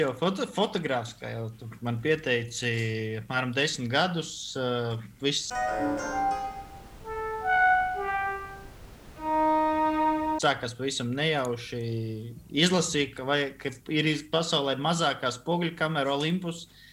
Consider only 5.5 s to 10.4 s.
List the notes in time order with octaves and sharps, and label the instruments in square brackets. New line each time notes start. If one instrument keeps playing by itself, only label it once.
[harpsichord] B3 D#5
A#1 A2
[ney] D4
[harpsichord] A#1 C5 F5
[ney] G5
[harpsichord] G#4
[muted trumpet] A4
F#5
G4
[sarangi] D#4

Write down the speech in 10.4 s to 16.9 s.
sākās pavisam nejauši. Izlasīju, ka, vai, ka ir pasaulē mazākā spoguļu kamera Olympus.